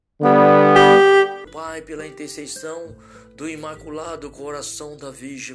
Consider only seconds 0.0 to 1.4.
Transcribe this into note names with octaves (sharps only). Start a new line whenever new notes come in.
D3 G3 B3
G4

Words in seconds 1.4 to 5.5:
Pai, pela intercessão do Imaculado Coração da Virgem